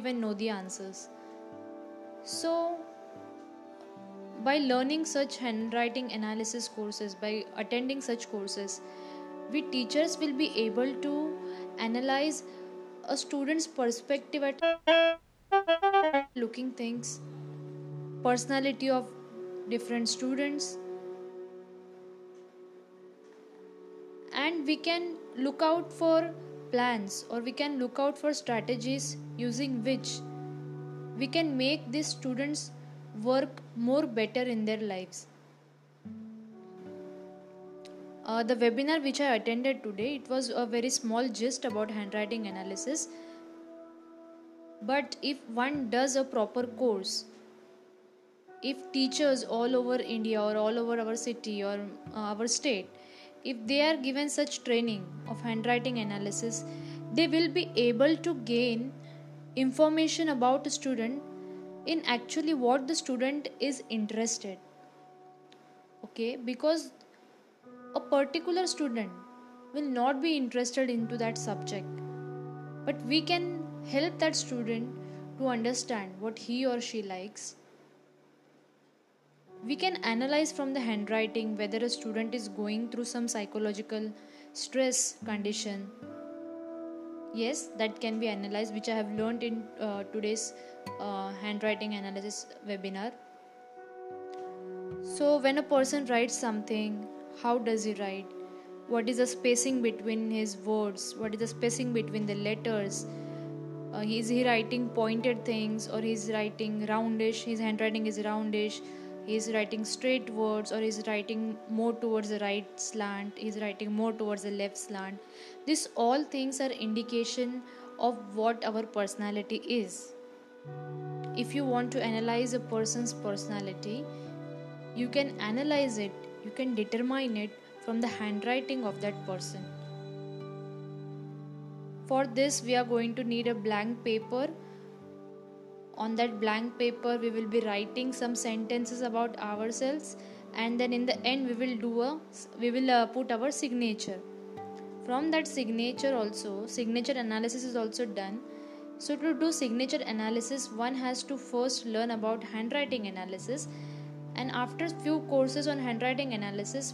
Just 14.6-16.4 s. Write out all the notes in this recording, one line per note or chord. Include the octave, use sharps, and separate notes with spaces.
E4
D#4
E4
G4
E4
G4
G4
D#4
C#4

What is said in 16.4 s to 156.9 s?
looking things, personality of different students, and we can look out for plans or we can look out for strategies using which we can make these students work more better in their lives uh, the webinar which I attended today, it was a very small gist about handwriting analysis. But if one does a proper course, if teachers all over India or all over our city or uh, our state, if they are given such training of handwriting analysis, they will be able to gain information about a student in actually what the student is interested okay because a particular student will not be interested into that subject. But we can help that student to understand what he or she likes. We can analyze from the handwriting whether a student is going through some psychological stress condition. Yes that can be analyzed which i have learned in uh, today's uh, handwriting analysis webinar. So when a person writes something how does he write? What is the spacing between his words? What is the spacing between the letters? Uh, is he writing pointed things or he's writing roundish? His handwriting is roundish. He's writing straight words or he's writing more towards the right slant? He's writing more towards the left slant. This all things are indication of what our personality is. If you want to analyze a person's personality you can analyze it you can determine it from the handwriting of that person. For this, we are going to need a blank paper. On that blank paper, we will be writing some sentences about ourselves, and then in the end, we will do a we will uh, put our signature. From that signature, also signature analysis is also done. So to do signature analysis, one has to first learn about handwriting analysis and after few courses on handwriting analysis